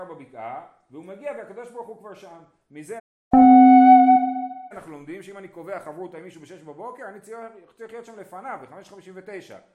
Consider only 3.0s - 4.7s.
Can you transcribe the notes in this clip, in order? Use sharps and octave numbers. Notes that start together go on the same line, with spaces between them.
C4 F#5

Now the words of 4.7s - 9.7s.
אנחנו לומדים שאם אני קובע חברות עם מישהו בשש בבוקר אני צריך, צריך להיות שם לפניו בחמש חמישים ותשע